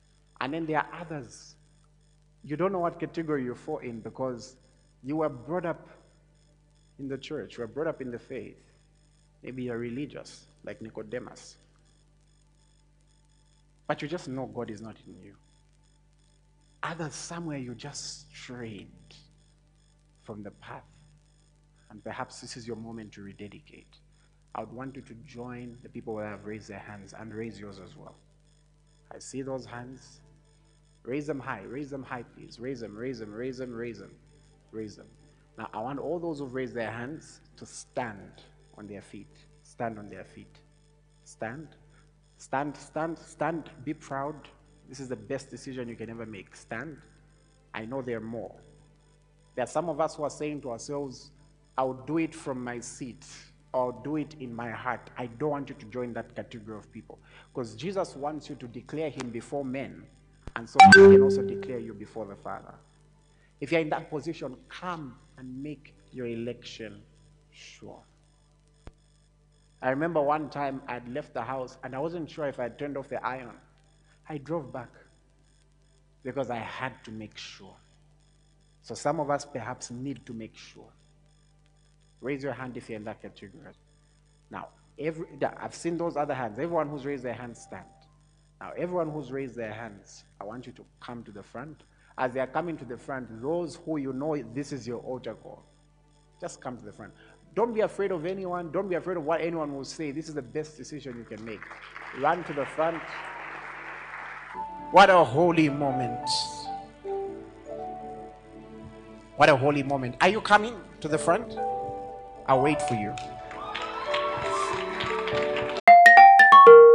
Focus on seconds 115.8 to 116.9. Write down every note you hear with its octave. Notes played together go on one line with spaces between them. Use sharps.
F5
A#6
G5
A6
C#6
A#4